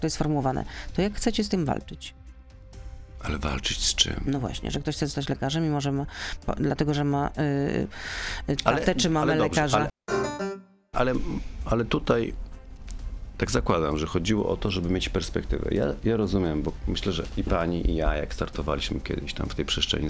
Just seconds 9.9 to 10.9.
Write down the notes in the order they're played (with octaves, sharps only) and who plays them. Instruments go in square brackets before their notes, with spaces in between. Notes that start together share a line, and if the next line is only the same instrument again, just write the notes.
[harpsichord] D2 C3 A3 F4
D4
G3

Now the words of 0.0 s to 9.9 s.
to jest sformułowane. To jak chcecie z tym walczyć? Ale walczyć z czym? No właśnie, że ktoś chce zostać lekarzem i może ma, dlatego, że ma y, y, tatę czy mamę ale dobrze, lekarza. Ale,